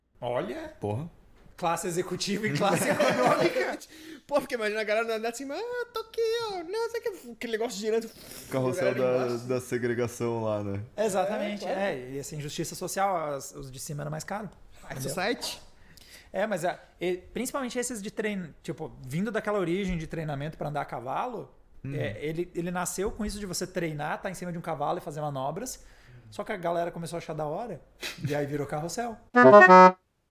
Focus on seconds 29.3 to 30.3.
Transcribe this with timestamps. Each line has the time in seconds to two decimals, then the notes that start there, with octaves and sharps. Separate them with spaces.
29.35 B3
29.44 C3
29.52 G#3
29.60 F#4
29.68 F#3